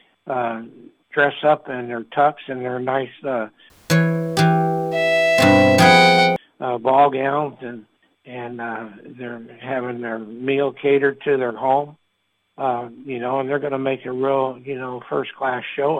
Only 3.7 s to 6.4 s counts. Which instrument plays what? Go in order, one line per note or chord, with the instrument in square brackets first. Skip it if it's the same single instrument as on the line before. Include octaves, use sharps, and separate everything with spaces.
[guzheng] E3 C#5
E3 G4
[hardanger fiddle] E5
[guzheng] G2 B2 C4
[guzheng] F3 G#4 B4 [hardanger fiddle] F#5 G5